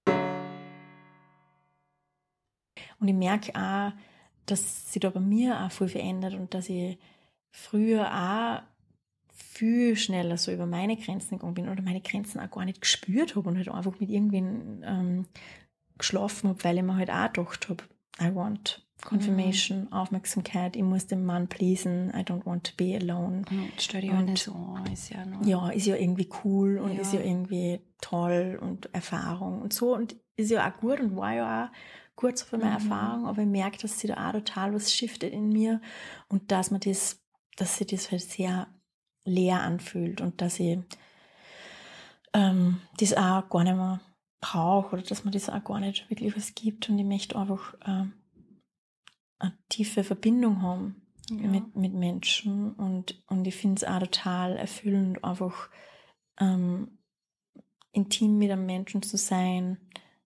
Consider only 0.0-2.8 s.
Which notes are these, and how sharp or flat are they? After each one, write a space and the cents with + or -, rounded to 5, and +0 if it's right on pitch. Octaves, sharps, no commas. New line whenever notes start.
D3 -30 F#3 +0 E5 +0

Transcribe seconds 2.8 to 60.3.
und ich merke auch, dass sich da bei mir auch viel verändert und dass ich früher auch viel schneller so über meine Grenzen gegangen bin oder meine Grenzen auch gar nicht gespürt habe und halt einfach mit irgendwen ähm, geschlafen habe, weil ich mir halt auch gedacht habe, I want Confirmation, mhm. Aufmerksamkeit, ich muss dem Mann pleasen, I don't want to be alone. Mhm, stell dir und, so, ist ja noch. Ja, ist ja irgendwie cool und ja. ist ja irgendwie toll und Erfahrung und so und ist ja auch gut und war ja auch gut so für meine mhm. Erfahrung, aber ich merke, dass sich da auch total was shiftet in mir und dass man das, dass sich das halt sehr leer anfühlt und dass ich ähm, das auch gar nicht mehr brauche oder dass man das auch gar nicht wirklich was gibt und ich möchte einfach ähm, eine tiefe Verbindung haben ja. mit, mit Menschen und, und ich finde es auch total erfüllend, einfach ähm, intim mit einem Menschen zu sein,